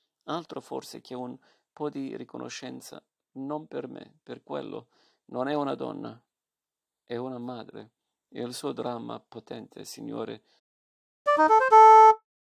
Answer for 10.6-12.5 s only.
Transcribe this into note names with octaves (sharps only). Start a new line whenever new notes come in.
D5
D#4
A4
C5
A4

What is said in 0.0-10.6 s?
altro forse che un po' di riconoscenza, non per me, per quello, non è una donna, è una madre. E il suo dramma potente, Signore,